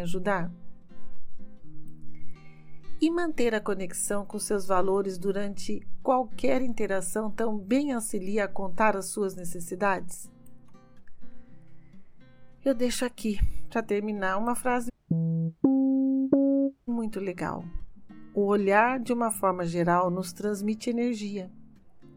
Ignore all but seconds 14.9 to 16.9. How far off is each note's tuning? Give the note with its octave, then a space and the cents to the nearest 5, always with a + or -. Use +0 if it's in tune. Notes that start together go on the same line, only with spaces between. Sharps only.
E3 -10
C4 +35
C#4 -15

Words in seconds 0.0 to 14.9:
ajudar? E manter a conexão com seus valores durante qualquer interação também auxilia a contar as suas necessidades? Eu deixo aqui, para terminar, uma frase